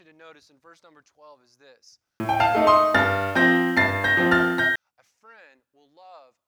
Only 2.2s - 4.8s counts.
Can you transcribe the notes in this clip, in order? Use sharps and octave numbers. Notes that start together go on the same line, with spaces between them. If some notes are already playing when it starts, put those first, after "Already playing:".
Already playing: A2
G5
F5 A5
A3 D#4
C6 D#6
G2 F6 A6
F3 C4 G6 A#6
G2 A6 C7
G6 A#6
F3 C4
F6 A6
G6 A#6